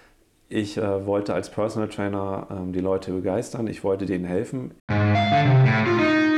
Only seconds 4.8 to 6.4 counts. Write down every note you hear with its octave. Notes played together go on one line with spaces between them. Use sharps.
G#2
F5
D3
C3
A2
F4
D#4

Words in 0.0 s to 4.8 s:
Ich äh, wollte als Personal Trainer ähm, die Leute begeistern, ich wollte denen helfen.